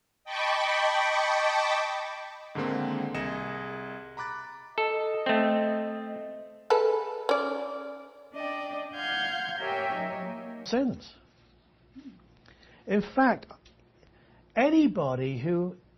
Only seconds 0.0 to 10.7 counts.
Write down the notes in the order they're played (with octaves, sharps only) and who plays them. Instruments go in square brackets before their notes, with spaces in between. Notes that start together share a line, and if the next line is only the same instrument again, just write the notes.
[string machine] D#5 G5 A5 B5 C#6 D6
[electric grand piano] G#2 D3 D#3 G#3 A#3 C4
C2 G#4 D#5 A#6 C#7 E7
A#5 B5 D6 F#6 A6
[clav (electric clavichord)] A4 [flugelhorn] D#5
[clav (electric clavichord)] A3 C4
[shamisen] G#3 A4 B4
C#4 D5
[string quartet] D4 D5 D#5 G5
F5 F#5 C6 F6 G6 G#6
G4 A#4 C#5 E5 G5 G#5
F#3 D#4 C#5
A#3